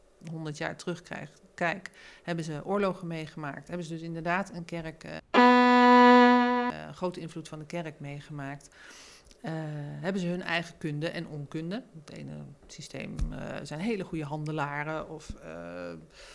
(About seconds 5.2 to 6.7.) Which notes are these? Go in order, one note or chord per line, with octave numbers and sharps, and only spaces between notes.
B3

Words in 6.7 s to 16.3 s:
een grote invloed van de kerk meegemaakt. Eh, hebben ze hun eigen kunde en onkunde. Het ene systeem eh, zijn hele goede handelaren of...